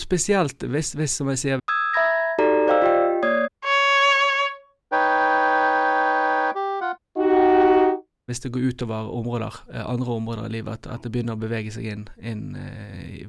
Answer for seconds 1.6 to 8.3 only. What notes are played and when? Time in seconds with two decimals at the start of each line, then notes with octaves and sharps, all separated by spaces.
1.68 D#6 E6 G#6
1.94 E5 A#5 B5 G#6 A#6
2.38 D#4 F#4 G4 A4 D5 A#5
2.67 C5 D5 D#5 F5 G5 E6
2.82 F4 G4 D#5 G5
3.23 A#3 C#5 D5 D#6 G#6 C7
3.65 C#5
4.92 D#4 B4 C#5 G5
6.55 G4
6.81 F4 F#5
7.17 D#4 F#4 G4